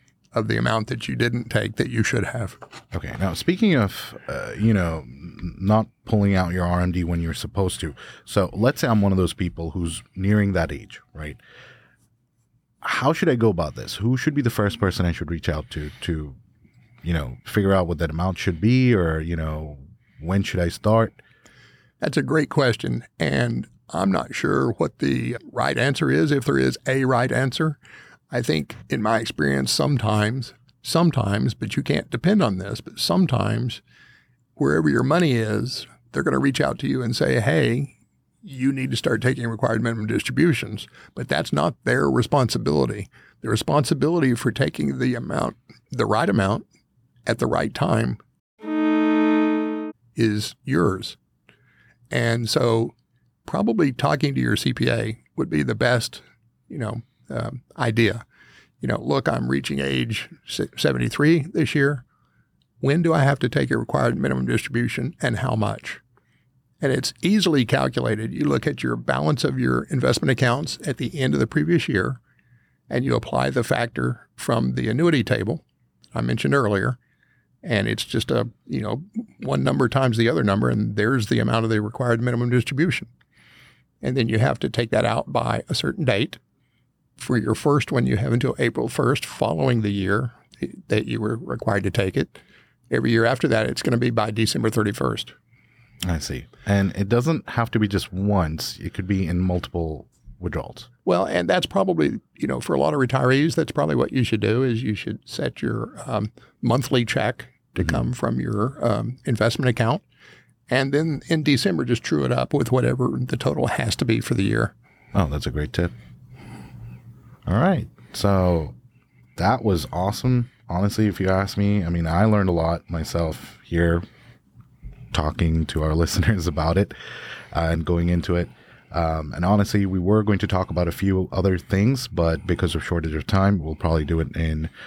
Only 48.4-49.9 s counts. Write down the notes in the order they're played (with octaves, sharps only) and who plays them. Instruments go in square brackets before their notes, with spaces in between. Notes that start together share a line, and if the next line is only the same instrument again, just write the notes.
[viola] A3 D#4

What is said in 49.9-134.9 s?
is yours. And so probably talking to your CPA would be the best, you know, um, idea. You know, look, I'm reaching age 73 this year. When do I have to take a required minimum distribution and how much? And it's easily calculated. You look at your balance of your investment accounts at the end of the previous year and you apply the factor from the annuity table I mentioned earlier. And it's just a, you know, one number times the other number, and there's the amount of the required minimum distribution. And then you have to take that out by a certain date. For your first one, you have until April 1st following the year that you were required to take it. Every year after that, it's going to be by December 31st. I see. And it doesn't have to be just once, it could be in multiple withdrawals. Well, and that's probably, you know, for a lot of retirees, that's probably what you should do is you should set your um, monthly check to mm-hmm. come from your um, investment account. And then in December, just true it up with whatever the total has to be for the year. Oh, that's a great tip. All right. So that was awesome. Honestly, if you ask me, I mean, I learned a lot myself here talking to our listeners about it uh, and going into it. Um, and honestly, we were going to talk about a few other things, but because of shortage of time, we'll probably do it in